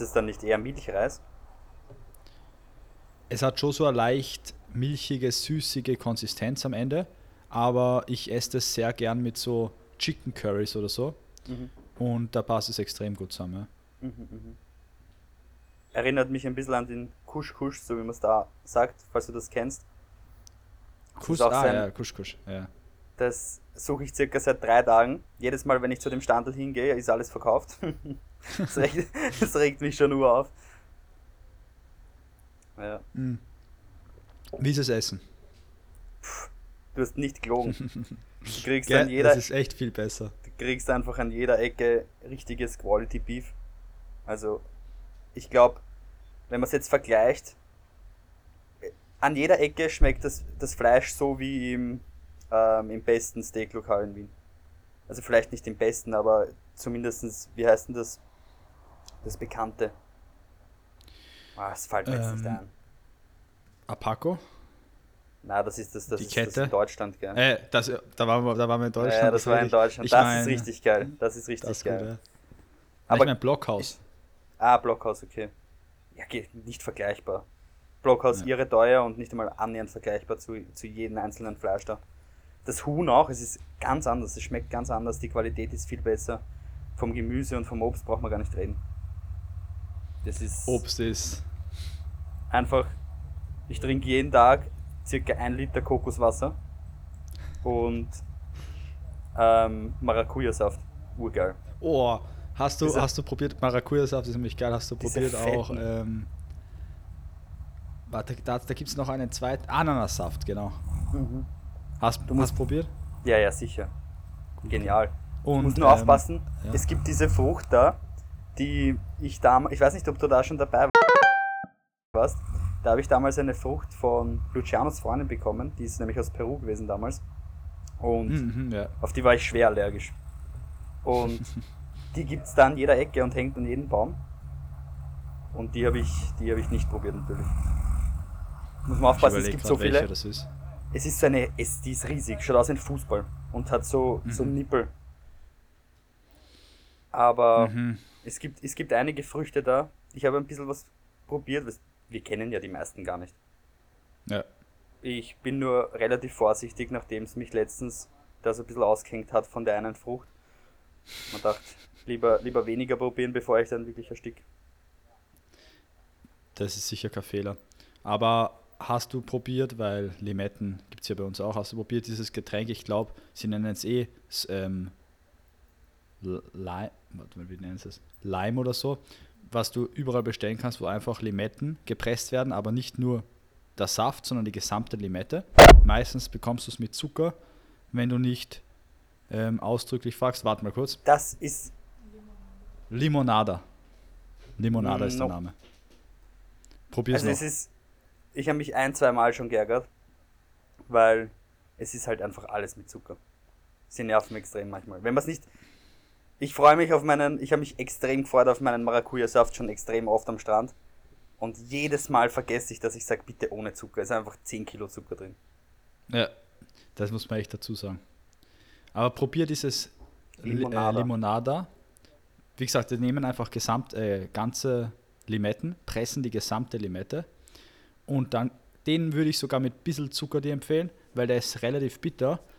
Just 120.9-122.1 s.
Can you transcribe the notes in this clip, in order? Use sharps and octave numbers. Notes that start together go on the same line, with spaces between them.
A#4
E5
B4
C#5
G5